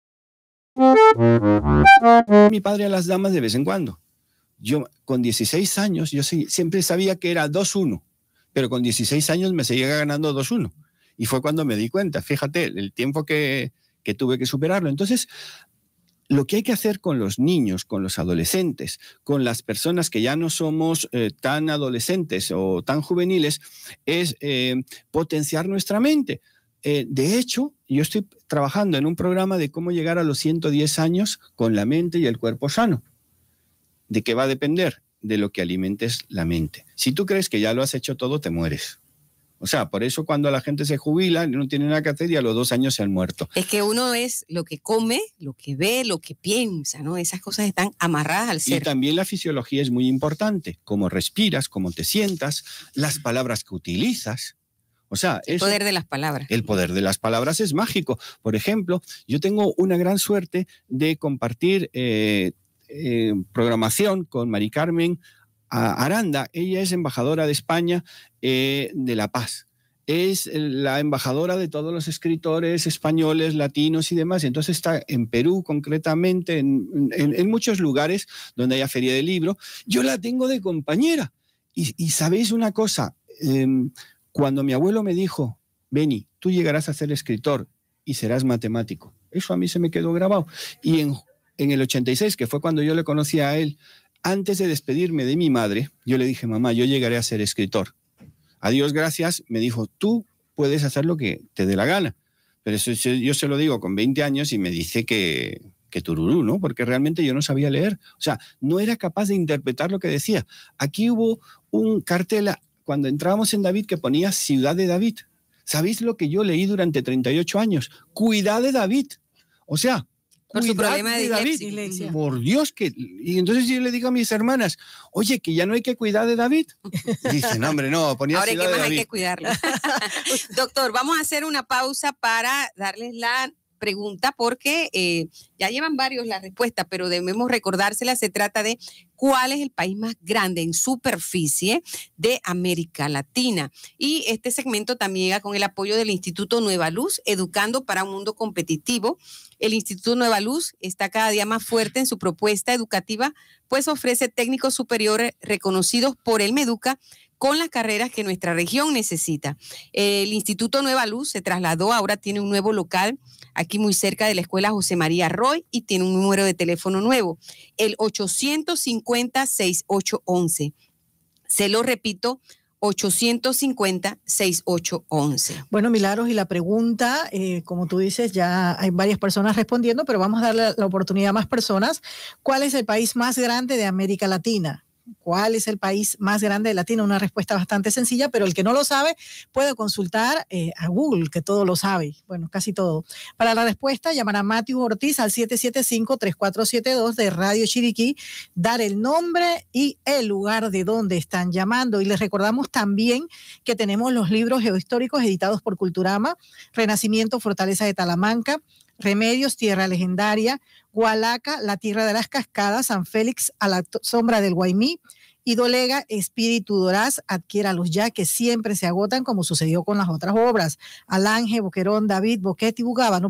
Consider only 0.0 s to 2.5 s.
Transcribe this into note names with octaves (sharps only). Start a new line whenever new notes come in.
C4
A4
A#2
G#2
D2
G5
A#3
G#3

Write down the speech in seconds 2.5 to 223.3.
mi padre a las damas de vez en cuando. Yo con 16 años, yo siempre sabía que era 2-1, pero con 16 años me seguía ganando 2-1. Y fue cuando me di cuenta, fíjate, el tiempo que, que tuve que superarlo. Entonces, lo que hay que hacer con los niños, con los adolescentes, con las personas que ya no somos eh, tan adolescentes o tan juveniles, es eh, potenciar nuestra mente. Eh, de hecho, yo estoy trabajando en un programa de cómo llegar a los 110 años con la mente y el cuerpo sano. ¿De qué va a depender? De lo que alimentes la mente. Si tú crees que ya lo has hecho todo, te mueres. O sea, por eso cuando la gente se jubila, no tiene nada que hacer y a los dos años se han muerto. Es que uno es lo que come, lo que ve, lo que piensa, ¿no? Esas cosas están amarradas al ser. Y también la fisiología es muy importante, cómo respiras, cómo te sientas, las palabras que utilizas. O sea, el poder de las palabras. El poder de las palabras es mágico. Por ejemplo, yo tengo una gran suerte de compartir eh, eh, programación con Mari Carmen Aranda. Ella es embajadora de España eh, de la paz. Es la embajadora de todos los escritores españoles, latinos y demás. Entonces está en Perú concretamente, en, muchos lugares donde haya feria de libro. Yo la tengo de compañera. Y, sabéis una cosa, em, cuando mi abuelo me dijo, Beni, tú llegarás a ser escritor y serás matemático. Eso a mí se me quedó grabado. Y en, en el 86, que fue cuando yo le conocí a él, antes de despedirme de mi madre, yo le dije, mamá, yo llegaré a ser escritor. A Dios gracias, me dijo, tú puedes hacer lo que te dé la gana. Pero eso, yo se lo digo con 20 años y me dice que, que tururú, ¿no? Porque realmente yo no sabía leer. O sea, no era capaz de interpretar lo que decía. Aquí hubo un cartel cuando entrábamos en David que ponía Ciudad de David. ¿Sabéis lo que yo leí durante 38 años? Cuidad de David. O sea, por su problema de, David. Por Dios que. Y entonces yo le digo a mis hermanas, oye, que ya no hay que cuidar de David. Dicen, hombre, no, ponía Ahora, ¿qué más hay que cuidarlo? Doctor, vamos a hacer una pausa para darles la pregunta porque eh, ya llevan varios la respuesta, pero debemos recordársela. Se trata de cuál es el país más grande en superficie de América Latina. Y este segmento también llega con el apoyo del Instituto Nueva Luz, Educando para un Mundo Competitivo. El Instituto Nueva Luz está cada día más fuerte en su propuesta educativa, pues ofrece técnicos superiores reconocidos por el Meduca con las carreras que nuestra región necesita. El Instituto Nueva Luz se trasladó, ahora tiene un nuevo local aquí muy cerca de la Escuela José María Roy y tiene un número de teléfono nuevo, el 850-6811. Se lo repito, 850-6811. Bueno, Milagros, y la pregunta, eh, como tú dices, ya hay varias personas respondiendo, pero vamos a darle la oportunidad a más personas. ¿Cuál es el país más grande de América Latina? ¿Cuál es el país más grande de Latino? Una respuesta bastante sencilla, pero el que no lo sabe puede consultar eh, a Google, que todo lo sabe. Bueno, casi todo. Para la respuesta, llamar a Matthew Ortiz al 775-3472 de Radio Chiriquí, dar el nombre y el lugar de donde están llamando. Y les recordamos también que tenemos los libros geohistóricos editados por Culturama, Renacimiento, Fortaleza de Talamanca, Remedios, Tierra Legendaria, Hualaca, La Tierra de las Cascadas, San Félix, a la sombra del Guaymí, y Dolega, Espíritu Doraz, adquiéralos ya que siempre se agotan como sucedió con las otras obras. Alange, Boquerón, David, Boquete y Bugaba, no